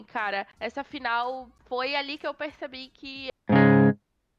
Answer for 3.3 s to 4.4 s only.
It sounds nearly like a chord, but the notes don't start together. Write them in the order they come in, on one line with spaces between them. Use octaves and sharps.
G#2 C#3 G#3